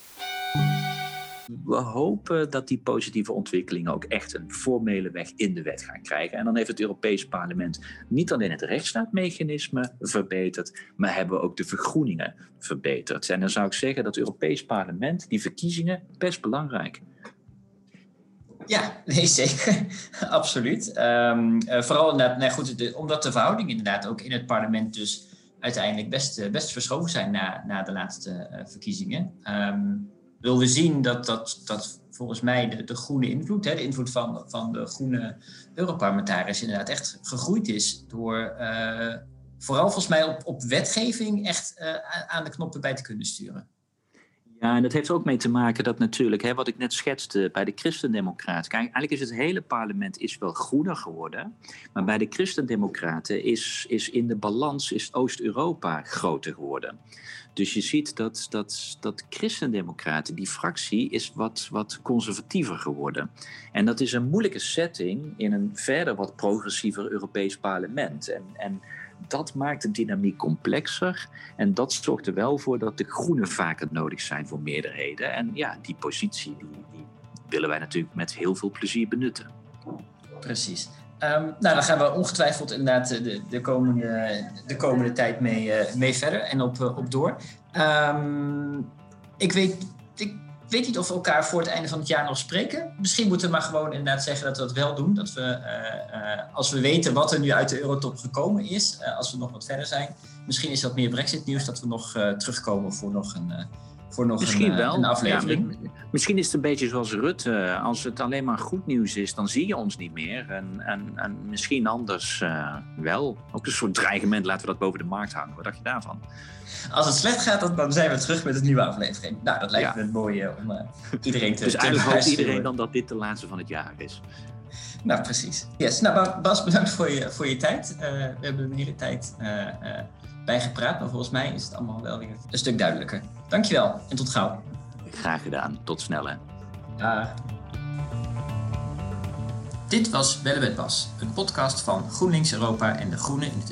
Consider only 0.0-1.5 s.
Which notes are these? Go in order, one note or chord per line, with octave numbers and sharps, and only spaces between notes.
G4 F#5
D3 G3